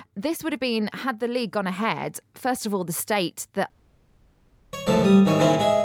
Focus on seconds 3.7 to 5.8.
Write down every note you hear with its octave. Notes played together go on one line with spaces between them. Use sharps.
C#5
C#2 F#2 A2 D3 F3 A5
G3 D#6
G#2 D#3 E3 C#5
A#2 C#3 E3 C4 C#4 E4
G#3 G#4 E5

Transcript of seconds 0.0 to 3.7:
This would have been, had the league gone ahead, first of all, the state that